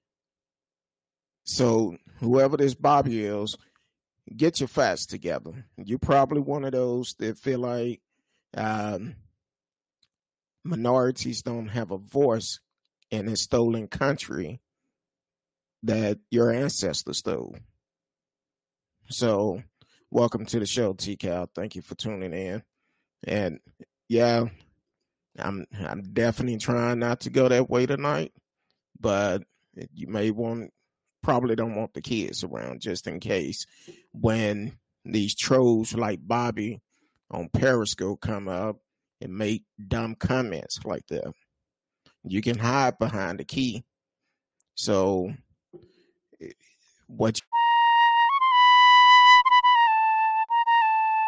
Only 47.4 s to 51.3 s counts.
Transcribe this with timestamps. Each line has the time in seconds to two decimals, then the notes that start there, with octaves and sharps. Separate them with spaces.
47.53 A#5
48.29 C#6
48.40 C6
48.52 B5
49.45 C6
49.50 B5
49.63 B5
49.75 A#5
49.87 A5
50.50 A#5
50.66 A#5
50.82 A5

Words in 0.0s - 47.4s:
So whoever this Bobby is, get your facts together. You're probably one of those that feel like um, minorities don't have a voice in a stolen country that your ancestors stole. So, welcome to the show, T Cal. Thank you for tuning in. And yeah, I'm I'm definitely trying not to go that way tonight, but you may want probably don't want the kids around just in case when these trolls like Bobby on Periscope come up and make dumb comments like that. You can hide behind the key. So what